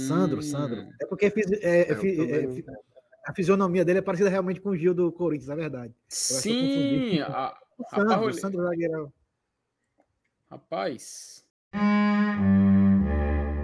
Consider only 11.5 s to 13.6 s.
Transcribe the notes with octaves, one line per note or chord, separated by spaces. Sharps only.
G#3
G2
D2